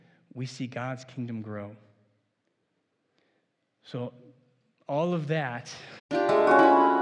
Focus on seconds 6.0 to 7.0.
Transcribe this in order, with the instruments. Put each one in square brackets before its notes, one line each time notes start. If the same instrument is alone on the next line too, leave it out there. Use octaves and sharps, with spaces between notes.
[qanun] D4 F4 G4
[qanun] G#3 A3 [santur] E5
[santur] C#4 F4 F#4
[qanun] E4 [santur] G#5 B5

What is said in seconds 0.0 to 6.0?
we see God's kingdom grow. So, all of that